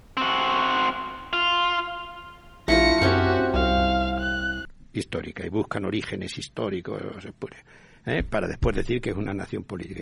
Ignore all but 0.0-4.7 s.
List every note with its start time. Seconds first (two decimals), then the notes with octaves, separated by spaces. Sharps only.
0.17 C4 F#4
1.33 F4
2.68 A#1 A3 E4 F4 A#6 C#7
3.01 F#2 C4 C#4 F#4 G4
3.54 C2 F5
4.20 F#6